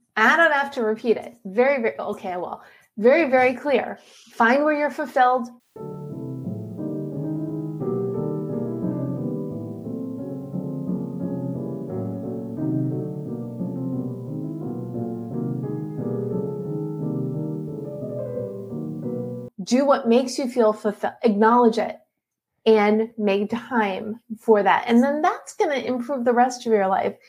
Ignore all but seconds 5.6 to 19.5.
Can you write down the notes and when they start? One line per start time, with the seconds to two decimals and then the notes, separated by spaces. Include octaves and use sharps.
5.76 D3 F#3 A3 A4
5.92 A4
6.09 C3 E3 A3 E4
6.44 A2 F3 G#3
6.77 D3 G3 A#3 D#4
7.11 D#3 G#3 C#4
7.23 D#4
7.34 E4
7.45 D#3 G#3
7.80 B2 F#3 A#3 G4
8.14 D#3 G3 A#3 A4
8.48 B2 G3 A#3 G#4
8.65 E4
8.82 C3 F3 G#3 D#4
8.91 D4
9.00 C#4
9.16 D#3 G3 A#3 B3
9.50 A2 E3 G3 A#3
9.84 A#2 F#3 A3 C4
10.18 C#3 F#3 A3 C#4
10.29 C4
10.41 C4
10.52 D3 F3 G#3 C4
10.86 C#3 F3 A#3
11.20 C3 F3 G#3 C#4
11.54 C#3 E3 G3 A#3
11.88 A2 F#3 A#3 C#4
12.23 A#2 F#3 A3
12.57 C3 D#3 F#3 D#4
12.91 D3 F#3 A3
13.24 B2 F#3 A#3 D4
13.59 C3 F3 A3 C#4
13.76 C4
13.92 B2 G3 A#3 B3
14.26 D#3 G#3 C4
14.44 E4
14.61 B2 F#3 A#3 F4
14.94 A#2 F#3 A3 F4
15.29 C3 D#3 F#3 A#3
15.63 D#3 G#3 G#4
15.97 B2 G3 A#3
16.30 C#3 F3 G#3 A4
16.65 D#3 G#3
16.99 C3 D#3 G3 A#3
17.33 D#3 G3 A#3
17.67 C#3 E3 G#3 A4
17.84 D5
18.00 B2 G#3 D#5
18.09 D5
18.19 C5
18.26 B4
18.35 A#2 G3 A#3 C5
18.69 D#3 F#3 A#3
19.02 B2 F#3 A#3 B4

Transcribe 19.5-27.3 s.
Do what makes you feel fulfilled. Acknowledge it and make time for that. And then that's going to improve the rest of your life.